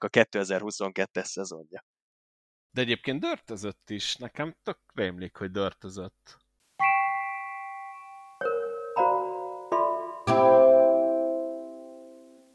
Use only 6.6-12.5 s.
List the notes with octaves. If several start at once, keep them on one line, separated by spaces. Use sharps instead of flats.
G5 C#6 B6 C7 D7 E7
A#4 C5 C#5
F#4 C5 D5 F5 A#5 B5
F4 A4 D5 E5 B5 C6
C4 E4 G4